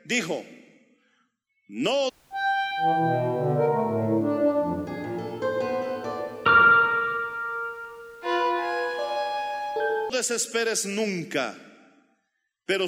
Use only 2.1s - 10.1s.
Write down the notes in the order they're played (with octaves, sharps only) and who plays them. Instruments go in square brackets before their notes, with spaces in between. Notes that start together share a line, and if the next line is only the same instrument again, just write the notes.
[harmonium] G5
E3
B2
D3
A#4
A3
A2
D4
D4
F2
[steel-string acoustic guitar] G#4
A#2
A4
C5
B3
A4
D5
[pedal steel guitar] A#4 D6 F6
[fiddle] F4 B4
G#5
[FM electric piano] D5
A4 G6